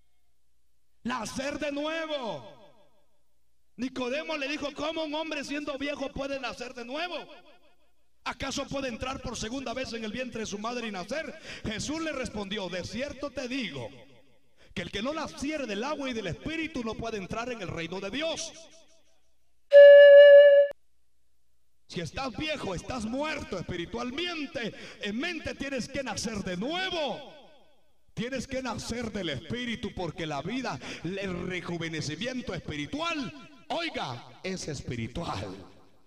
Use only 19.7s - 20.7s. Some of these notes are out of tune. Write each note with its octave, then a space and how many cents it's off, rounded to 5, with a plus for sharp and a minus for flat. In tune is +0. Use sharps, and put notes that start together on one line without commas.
D5 -45